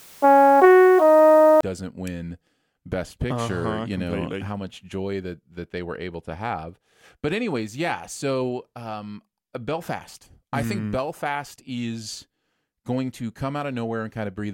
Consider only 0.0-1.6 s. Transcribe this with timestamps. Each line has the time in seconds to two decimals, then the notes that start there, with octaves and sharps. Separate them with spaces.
0.23 C#4
0.62 F#4
1.00 D#4